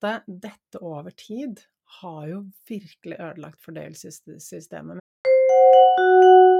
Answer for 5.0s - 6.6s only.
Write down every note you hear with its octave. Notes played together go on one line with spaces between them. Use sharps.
C5
F#5
F#5
F#4
F#5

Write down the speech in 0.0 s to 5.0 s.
det, dette over tid har jo virkelig ødelagt fordøyelsessystemet